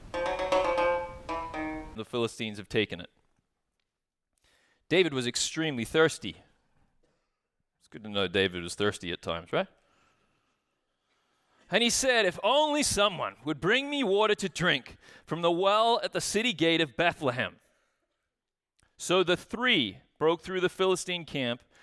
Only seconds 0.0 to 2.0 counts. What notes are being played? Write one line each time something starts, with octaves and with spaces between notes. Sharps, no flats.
F3
F#3
F#3
F#3
F3
F3
E3
D#3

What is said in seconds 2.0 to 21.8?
The Philistines have taken it. David was extremely thirsty. It's good to know David was thirsty at times, right? And he said, If only someone would bring me water to drink from the well at the city gate of Bethlehem. So the three broke through the Philistine camp